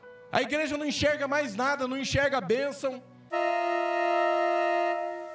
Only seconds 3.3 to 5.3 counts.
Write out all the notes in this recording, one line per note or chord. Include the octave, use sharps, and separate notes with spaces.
F4 D#5 E5 A#5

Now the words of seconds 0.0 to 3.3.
A igreja não enxerga mais nada, não enxerga a bênção,